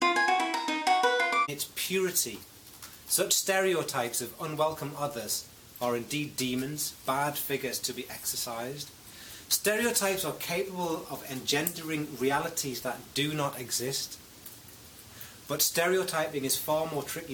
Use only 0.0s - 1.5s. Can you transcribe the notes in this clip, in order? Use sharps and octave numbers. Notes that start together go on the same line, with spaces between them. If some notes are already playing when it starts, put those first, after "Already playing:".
F4
G#5
F#4
E4
A#5
D#4
F#4
B4
F4
D6